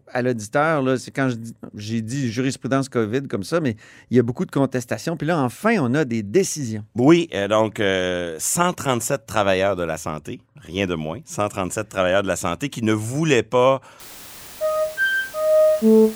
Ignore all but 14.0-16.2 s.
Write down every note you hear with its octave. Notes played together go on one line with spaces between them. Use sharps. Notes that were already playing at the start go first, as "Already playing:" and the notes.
D#5
G6
D#5
A3